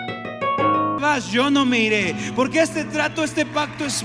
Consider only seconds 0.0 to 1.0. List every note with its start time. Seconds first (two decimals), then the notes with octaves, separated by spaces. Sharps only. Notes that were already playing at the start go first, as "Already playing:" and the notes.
Already playing: A#2 A#3 F#5
0.08 E5
0.25 D#5
0.41 C#5
0.58 G#2 D#3 A#3 C#4 C#5
0.74 D#5